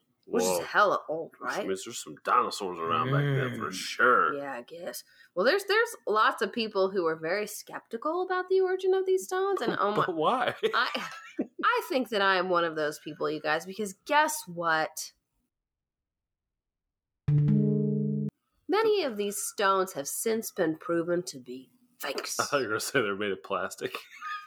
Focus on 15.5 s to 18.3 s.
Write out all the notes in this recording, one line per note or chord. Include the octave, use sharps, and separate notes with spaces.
D3
D3
G#3